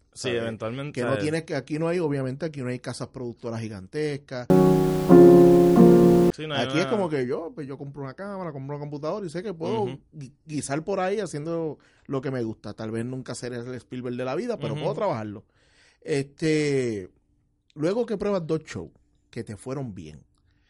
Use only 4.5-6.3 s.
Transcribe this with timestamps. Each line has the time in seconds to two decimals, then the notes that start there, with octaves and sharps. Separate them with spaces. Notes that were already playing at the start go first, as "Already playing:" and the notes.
Already playing: D#3 F#3 C#4
5.09 C#3 F3 C4 F4
5.76 C#3 F3 A#3 F4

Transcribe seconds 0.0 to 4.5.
sí, ¿sabes? eventualmente. Que no tienes que, aquí no hay, obviamente, aquí no hay casas productoras gigantescas.